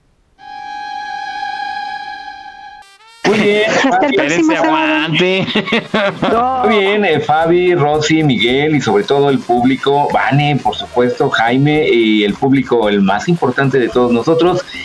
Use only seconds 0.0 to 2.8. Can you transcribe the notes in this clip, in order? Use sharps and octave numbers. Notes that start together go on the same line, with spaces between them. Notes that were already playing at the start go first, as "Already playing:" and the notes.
G5 G#5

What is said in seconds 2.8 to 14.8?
Muy bien, Fabi, aguante. Muy bien, eh, Fabi, Rosy, Miguel y sobre todo el público, Vane, por supuesto, Jaime y el público, el más importante de todos nosotros